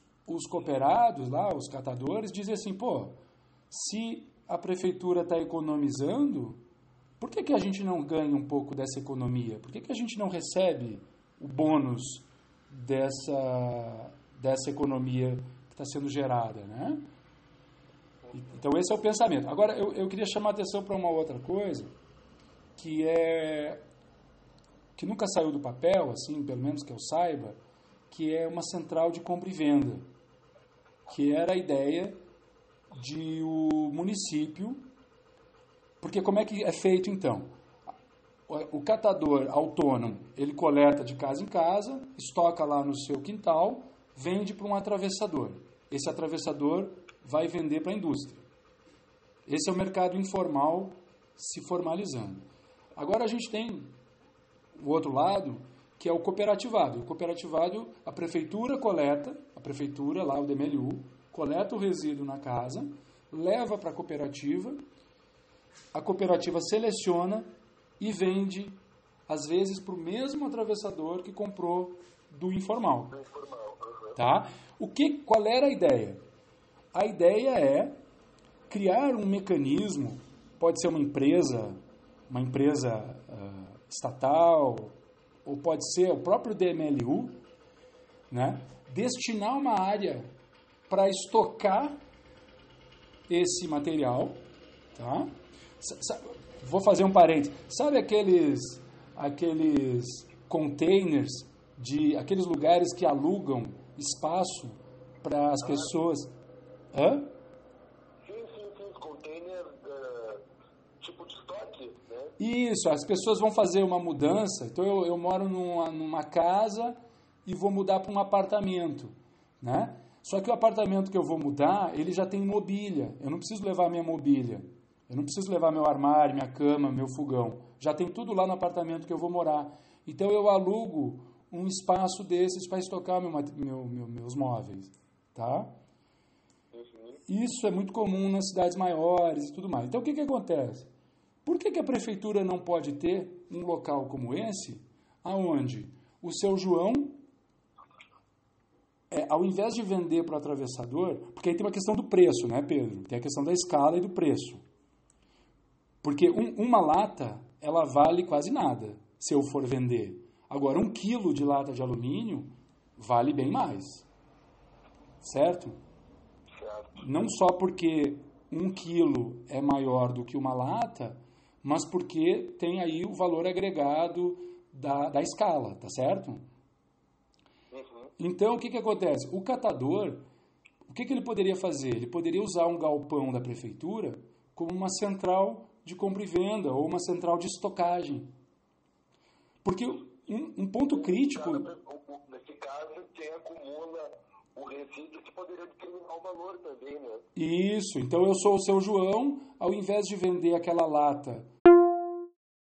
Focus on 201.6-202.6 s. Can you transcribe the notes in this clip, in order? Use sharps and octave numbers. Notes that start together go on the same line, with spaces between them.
F4